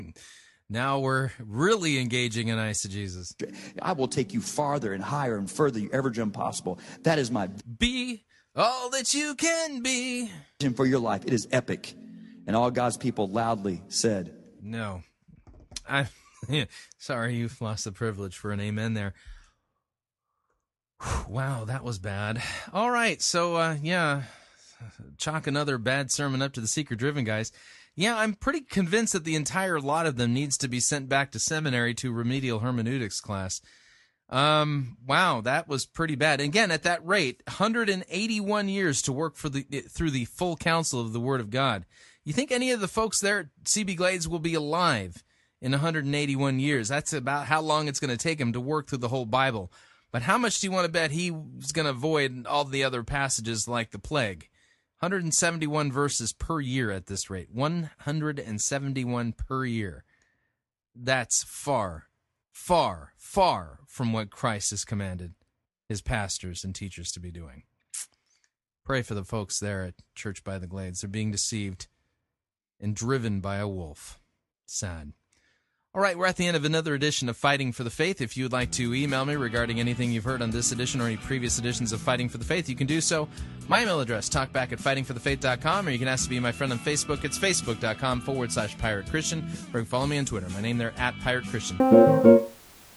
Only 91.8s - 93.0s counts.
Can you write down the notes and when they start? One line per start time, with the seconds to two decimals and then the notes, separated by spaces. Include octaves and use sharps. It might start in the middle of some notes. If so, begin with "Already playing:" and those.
Already playing: C4
91.91 A#3 F4 A#4 C#5
92.07 D#3
92.23 A#3 F4 A#4 C#5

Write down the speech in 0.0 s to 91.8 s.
Now we're really engaging in eisegesis. I will take you farther and higher and further you ever dreamed possible. That is my be all that you can be for your life. It is epic. And all God's people loudly said, No. I sorry you've lost the privilege for an amen there. Wow, that was bad. All right, so uh yeah, chalk another bad sermon up to the seeker driven guys. Yeah, I'm pretty convinced that the entire lot of them needs to be sent back to seminary to remedial hermeneutics class. Um, wow, that was pretty bad. Again, at that rate, 181 years to work for the through the full counsel of the Word of God. You think any of the folks there at CB Glades will be alive in 181 years? That's about how long it's going to take him to work through the whole Bible. But how much do you want to bet he's going to avoid all the other passages like the plague? 171 verses per year at this rate. 171 per year. That's far, far, far from what Christ has commanded his pastors and teachers to be doing. Pray for the folks there at Church by the Glades. They're being deceived and driven by a wolf. Sad. All right, we're at the end of another edition of Fighting for the Faith. If you would like to email me regarding anything you've heard on this edition or any previous editions of Fighting for the Faith, you can do so. My email address, talkback at fightingforthefaith.com, or you can ask to be my friend on Facebook. It's facebook.com forward slash pirate Christian, or you can follow me on Twitter. My name there, at pirate Christian.